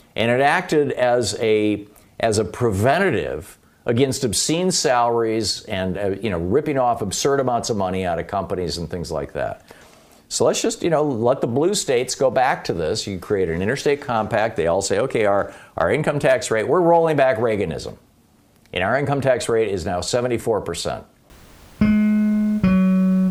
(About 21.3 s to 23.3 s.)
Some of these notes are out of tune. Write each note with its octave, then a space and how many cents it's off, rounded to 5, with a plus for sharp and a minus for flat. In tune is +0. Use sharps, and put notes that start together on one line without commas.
G#3 +35
F#3 +20